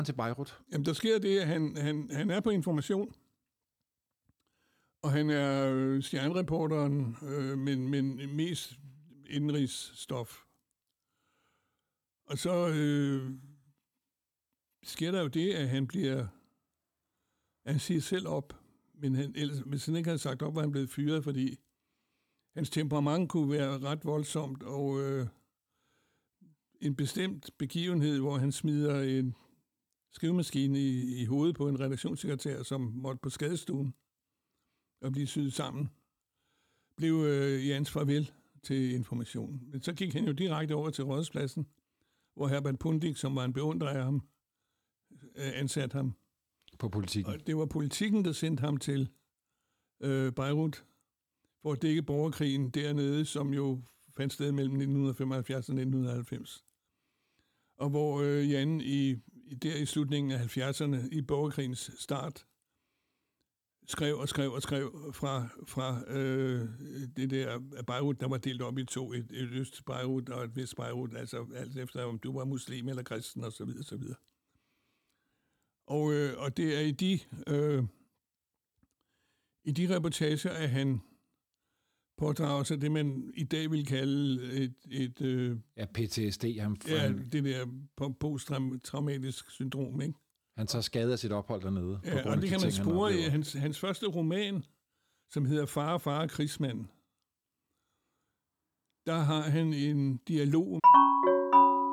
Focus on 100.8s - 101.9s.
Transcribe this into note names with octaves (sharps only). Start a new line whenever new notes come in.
B5
C#4 A#5 C#6
F#4 C#5
C#4 B5 D#6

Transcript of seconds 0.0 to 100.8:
til Beirut? Jamen, der sker det, at han, han, han er på information, og han er stjernereporteren, øh, men, men mest indrigsstof. Og så øh, sker der jo det, at han bliver... Han siger selv op, men han, ellers, hvis han ikke havde sagt op, var han blevet fyret, fordi hans temperament kunne være ret voldsomt, og øh, en bestemt begivenhed, hvor han smider en skrivemaskine i, i hovedet på en redaktionssekretær, som måtte på skadestuen og blive syet sammen, blev øh, Jans farvel til information. Men så gik han jo direkte over til Rådspladsen, hvor Herbert Pundik, som var en beundrer af ham, øh, ansatte ham. På politikken? Og det var politikken, der sendte ham til øh, Beirut for at dække borgerkrigen dernede, som jo fandt sted mellem 1975 og 1990 og hvor øh, Jan i, der i slutningen af 70'erne, i borgerkrigens start, skrev og skrev og skrev fra, fra øh, det der Beirut, der var delt op i to, et, et øst Beirut og et vest Beirut, altså alt efter om du var muslim eller kristen og så videre, så videre. Og, øh, og det er i de øh, I de reportager er han pådrager sig det, man i dag vil kalde et... et øh, Ja, PTSD. Han, ja, det der po- posttraumatisk syndrom, ikke? han tager skade af sit ophold dernede. på Ja, grund og det de kan man spore i hans, hans første roman, som hedder Far, Far, Krigsmand. Der har han en dialog